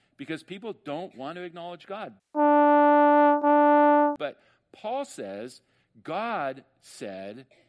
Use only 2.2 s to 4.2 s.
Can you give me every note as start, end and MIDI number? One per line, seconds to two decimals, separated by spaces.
2.37 3.37 62
3.44 4.13 62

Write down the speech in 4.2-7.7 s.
But Paul says, God said,